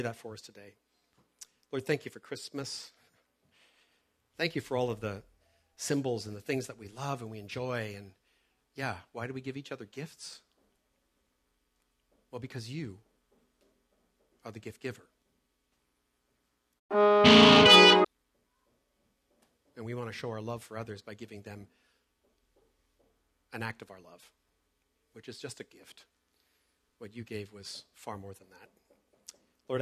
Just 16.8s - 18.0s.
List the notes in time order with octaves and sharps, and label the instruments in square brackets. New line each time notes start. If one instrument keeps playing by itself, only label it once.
[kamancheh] G#3
[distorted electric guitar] E2 C#3 [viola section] A3
[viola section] F#3 D#4 G#4 [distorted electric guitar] B4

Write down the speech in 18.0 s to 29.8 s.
And we want to show our love for others by giving them an act of our love, which is just a gift. What you gave was far more than that. Lord,